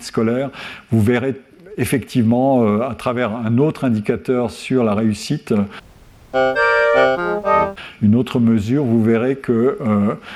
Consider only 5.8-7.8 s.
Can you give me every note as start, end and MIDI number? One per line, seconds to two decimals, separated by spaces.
6.34 6.50 48
6.55 7.03 70
6.55 6.85 72
6.55 7.03 74
6.95 7.14 48
7.17 7.34 53
7.17 7.38 56
7.44 7.63 40
7.44 7.68 55
7.44 7.63 69
7.44 7.63 75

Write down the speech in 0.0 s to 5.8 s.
scolaire. Vous verrez effectivement, euh, à travers un autre indicateur sur la réussite,